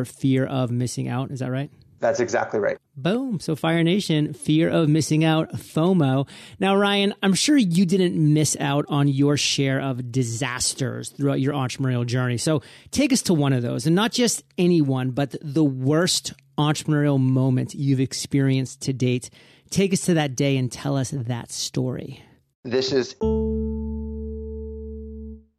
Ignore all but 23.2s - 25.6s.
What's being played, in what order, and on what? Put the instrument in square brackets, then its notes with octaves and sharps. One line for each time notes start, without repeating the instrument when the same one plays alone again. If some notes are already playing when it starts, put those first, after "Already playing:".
[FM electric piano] D2 A3 A4